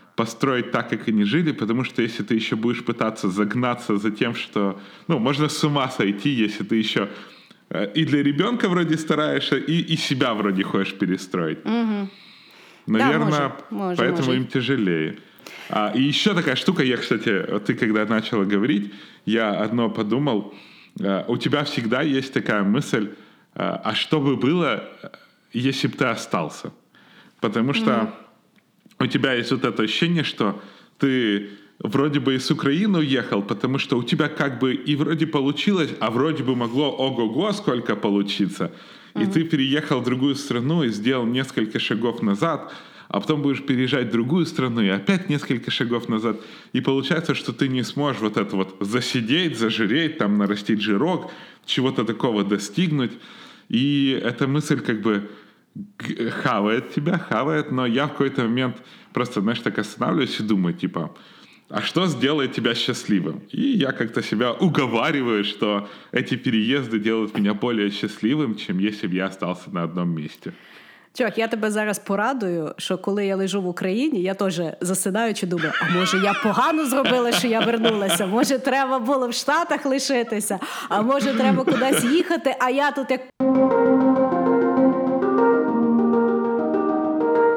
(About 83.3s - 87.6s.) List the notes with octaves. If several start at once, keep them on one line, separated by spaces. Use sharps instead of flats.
C4
C4
A#4
C4
C4
C4
F4
A#4
F4
C4
C4
C4
G4
A#4
D#4
A#3
A#3
G4
A#4
G4
A#4
D#4
G4
D#4
D#4
A#4
A#4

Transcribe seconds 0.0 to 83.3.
построить так, как они жили, потому что если ты еще будешь пытаться загнаться за тем, что, ну, можно с ума сойти, если ты еще э, и для ребенка вроде стараешься, и, и себя вроде хочешь перестроить. Наверное, Да, может, поэтому может. им тяжелее. А, и еще такая штука, я, кстати, ты когда начала говорить, я одно подумал, э, у тебя всегда есть такая мысль, а что бы было, если бы ты остался? Потому что у тебя есть вот это ощущение, что ты вроде бы из Украины уехал, потому что у тебя как бы и вроде получилось, а вроде бы могло ого-го сколько получиться. И ты переехал в другую страну и сделал несколько шагов назад, а потом будешь переезжать в другую страну и опять несколько шагов назад. И получается, что ты не сможешь вот это вот засидеть, зажиреть, там нарастить жирок, чего-то такого достигнуть. И эта мысль как бы хавает тебя, хавает, но я в какой-то момент просто, знаешь, так останавливаюсь и думаю, типа, а что сделает тебя счастливым? И я как-то себя уговариваю, что эти переезды делают меня более счастливым, чем если бы я остался на одном месте. Чувак, я тебе зараз порадую, що коли я лежу в Україні, я теж засидаючи думаю, а може я погано зробила, що я вернулася? Може, треба було в Штатах лишитися, а може, треба кудись їхати, а я тут як